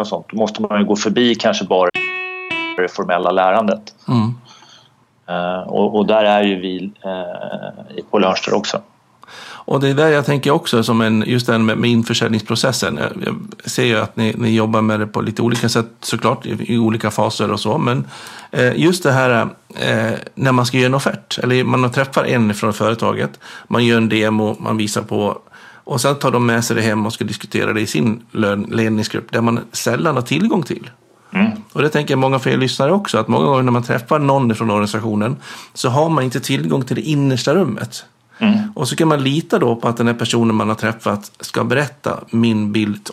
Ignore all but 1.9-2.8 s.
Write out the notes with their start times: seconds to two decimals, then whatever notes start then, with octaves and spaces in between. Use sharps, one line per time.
1.95 F#4
2.51 E4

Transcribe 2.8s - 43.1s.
det formella lärandet. Mm. Uh, och, och, där är ju vi uh, på Lönster också. Och det är där jag tänker också, som en, just den med, med införsäljningsprocessen. Jag, jag ser ju att ni, ni, jobbar med det på lite olika sätt såklart, i, i olika faser och så. Men eh, just det här eh, när man ska göra en offert, eller man träffar en från företaget, man gör en demo, man visar på och sen tar de med sig det hem och ska diskutera det i sin ledningsgrupp där man sällan har tillgång till. Mm. Och det tänker jag många för er lyssnare också, att många gånger när man träffar någon från organisationen så har man inte tillgång till det innersta rummet. Mm. Och så kan man lita då på att den här personen man har träffat ska berätta min bild